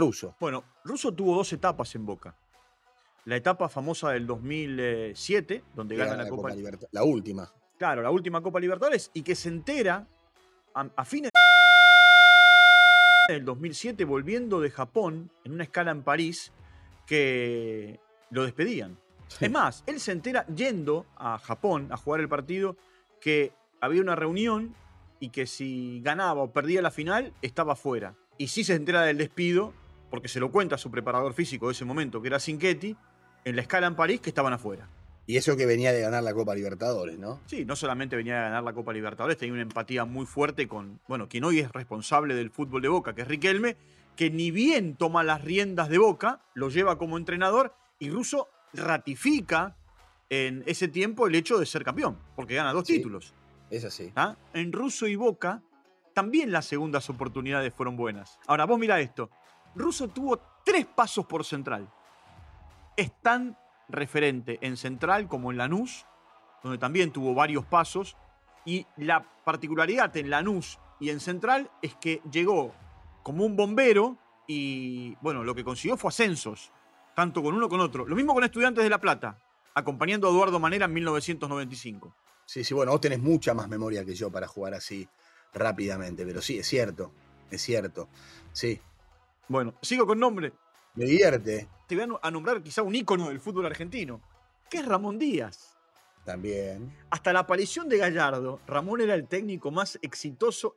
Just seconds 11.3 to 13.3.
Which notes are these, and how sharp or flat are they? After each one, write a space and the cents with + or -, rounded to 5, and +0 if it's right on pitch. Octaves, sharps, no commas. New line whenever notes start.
F5 +35